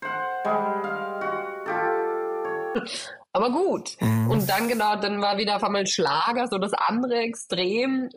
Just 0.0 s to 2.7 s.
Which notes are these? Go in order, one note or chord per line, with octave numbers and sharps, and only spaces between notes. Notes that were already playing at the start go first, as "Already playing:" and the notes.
C5 F#5
G3 G#3
F5
F#4
F4 G4 A4
C#5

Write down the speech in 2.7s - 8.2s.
Aber gut. Mhm. Und dann genau, dann war wieder auf einmal Schlager, so das andere Extrem.